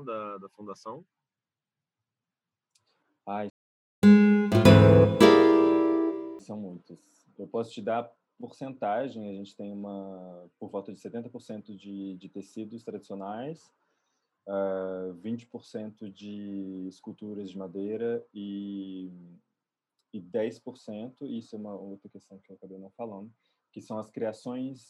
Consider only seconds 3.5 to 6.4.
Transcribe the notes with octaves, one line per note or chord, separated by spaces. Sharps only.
G#3
A2 F4
D2 G#2 E3 C4 B4
E4 G4 G#4 A#4 D5 F5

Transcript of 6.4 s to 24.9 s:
são muitas. Eu posso te dar porcentagem, a gente tem uma por volta de 70% de, de tecidos tradicionais, uh, ah, 20% de esculturas de madeira e, e 10%, isso é uma outra questão que eu acabei não falando, que são as criações